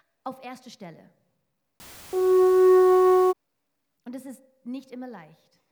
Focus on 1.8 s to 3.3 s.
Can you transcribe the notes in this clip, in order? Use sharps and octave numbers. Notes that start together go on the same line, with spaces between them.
F#4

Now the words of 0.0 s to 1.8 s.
auf erste Stelle.